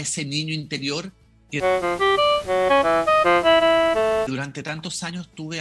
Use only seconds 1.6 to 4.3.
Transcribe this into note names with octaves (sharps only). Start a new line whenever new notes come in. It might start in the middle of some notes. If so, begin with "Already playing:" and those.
F#3
F3
G4
D5
F#3
C#4
E3
D#5
F3
E4
E4
A3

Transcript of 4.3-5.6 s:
durante tantos años tuve